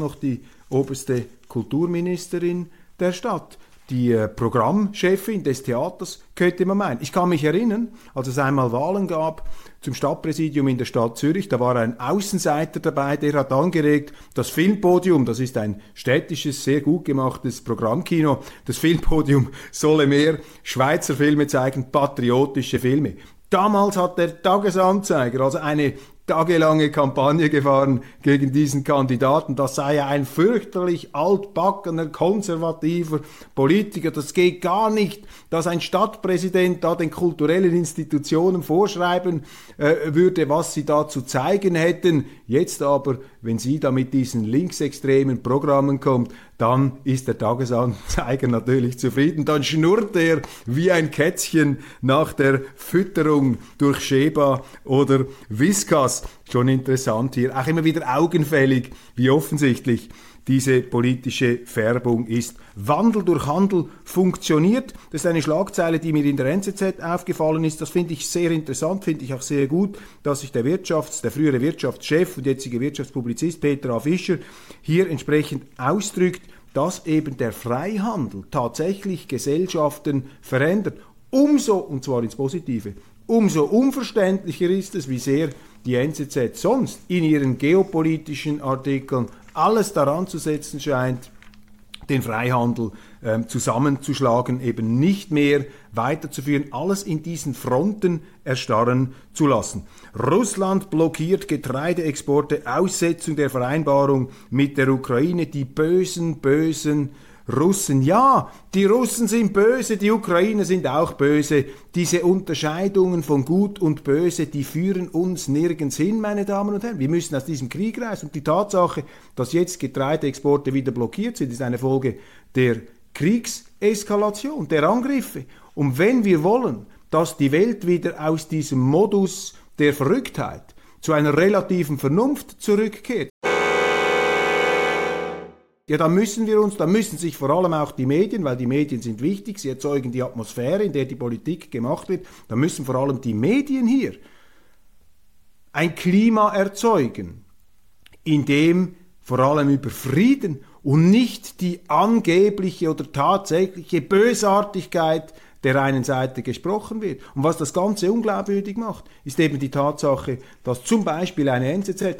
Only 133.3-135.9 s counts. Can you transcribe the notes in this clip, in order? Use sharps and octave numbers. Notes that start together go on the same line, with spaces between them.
D#2 F3 G3 B3 G#4 B4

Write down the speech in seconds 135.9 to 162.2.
ja, dann müssen wir uns, dann müssen sich vor allem auch die Medien, weil die Medien sind wichtig, sie erzeugen die Atmosphäre, in der die Politik gemacht wird, dann müssen vor allem die Medien hier ein Klima erzeugen, in dem vor allem über Frieden und nicht die angebliche oder tatsächliche Bösartigkeit der einen Seite gesprochen wird. Und was das Ganze unglaubwürdig macht, ist eben die Tatsache, dass zum Beispiel eine NZZ,